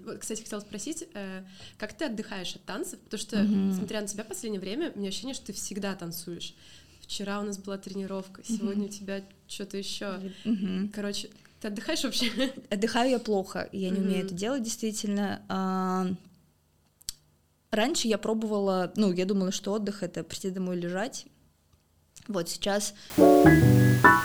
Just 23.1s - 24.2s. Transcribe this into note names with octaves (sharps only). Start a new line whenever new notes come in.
D4 F#4 A4 C#5 F5
D#2 E4 G#6 B6
G2 B2
G#5 B5 C#6 E6 F#6 A6